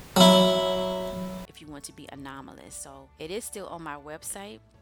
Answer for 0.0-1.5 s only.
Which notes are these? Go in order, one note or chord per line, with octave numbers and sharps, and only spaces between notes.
F#3 E4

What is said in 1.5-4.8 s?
if you want to be anonymous. So it is still on my website,